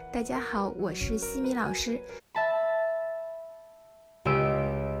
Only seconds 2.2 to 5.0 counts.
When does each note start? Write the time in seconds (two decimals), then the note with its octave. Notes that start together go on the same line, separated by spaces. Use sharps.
2.35 E5 A5 B5
4.25 C#2 C#3 G4 D#5 E6 D7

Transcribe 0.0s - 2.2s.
大家好，我是西米老师。